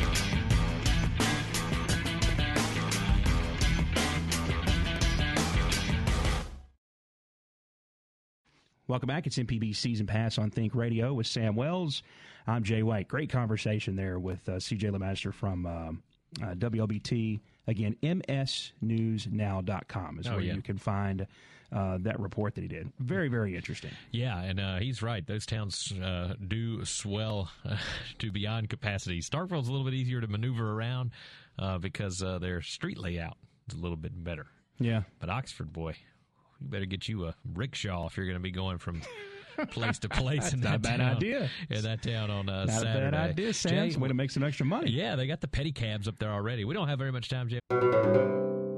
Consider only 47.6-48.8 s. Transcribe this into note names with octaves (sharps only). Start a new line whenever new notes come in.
B2
B2
A2
G2
C3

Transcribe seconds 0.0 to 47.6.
Welcome back. It's MPB Season Pass on Think Radio with Sam Wells. I'm Jay White. Great conversation there with uh, CJ Lemaster from um, uh, WLBT. Again, msnewsnow.com is Oh, where yeah. you can find uh, that report that he did. Very, very interesting. Yeah, and uh, he's right. Those towns uh, do swell uh, to beyond capacity. Starkville's a little bit easier to maneuver around uh, because uh, their street layout is a little bit better. Yeah. But Oxford, boy, you better get you a rickshaw if you're going to be going from place to place That's in not that a bad town. idea. In that town on uh, Not Saturday. a bad idea, Sam. Jay, Some way to make some extra money. yeah, they got the pedicabs up there already. We don't have very much time, Jay.